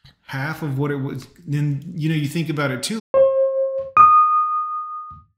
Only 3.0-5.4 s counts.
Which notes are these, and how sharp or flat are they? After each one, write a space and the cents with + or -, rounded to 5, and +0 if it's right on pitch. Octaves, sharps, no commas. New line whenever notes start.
C5 +40
D#6 -20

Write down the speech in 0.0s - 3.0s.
half of what it was, then you know you think about it too.